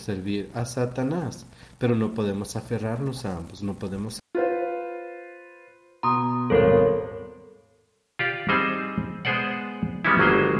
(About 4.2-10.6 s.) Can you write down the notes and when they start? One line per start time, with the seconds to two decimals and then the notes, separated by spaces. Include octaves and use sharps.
4.35 F4 B4 C5
6.03 B2 A#5 C6 D#6
6.50 D#1 G#1 B2 A4 A#4 C#5
8.19 F4 G4 D5
8.49 G3 C4 D#4 G#4 C5
9.25 G#3 B3 G#4 C5 D5 F#5
10.05 G3 G#3 B3 C#4 D#4 E4
10.19 G1 F#3 G#3 A#3 G#4 C5